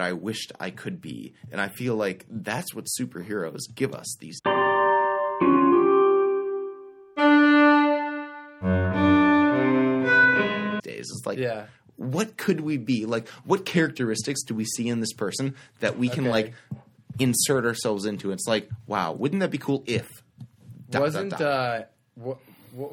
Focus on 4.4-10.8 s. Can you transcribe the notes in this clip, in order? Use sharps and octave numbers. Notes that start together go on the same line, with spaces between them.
G4 D5 A#5 C6
C#4 F4 F#4
G4
D4
F#2
D4
C3
B4
G#3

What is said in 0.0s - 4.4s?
I wished I could be, and I feel like that's what superheroes give us these